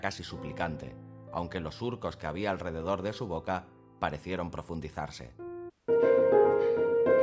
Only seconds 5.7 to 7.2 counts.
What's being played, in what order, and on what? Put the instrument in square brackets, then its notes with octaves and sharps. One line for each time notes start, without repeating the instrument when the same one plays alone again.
[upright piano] A#4
C5
A#4
G#4
A#4
A#4
C5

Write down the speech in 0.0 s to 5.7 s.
casi suplicante, aunque los surcos que había alrededor de su boca parecieron profundizarse.